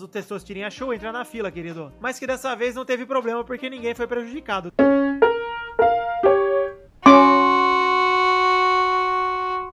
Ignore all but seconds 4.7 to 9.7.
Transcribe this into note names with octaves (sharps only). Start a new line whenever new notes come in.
C#4
A#4
A#4 F5
G4 C#5
C#4 F#4 C6 D6